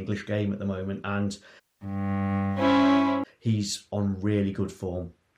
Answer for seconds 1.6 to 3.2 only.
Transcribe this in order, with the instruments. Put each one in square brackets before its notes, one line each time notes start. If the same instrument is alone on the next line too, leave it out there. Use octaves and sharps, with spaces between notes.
[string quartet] G2
[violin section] C#4 E4 C5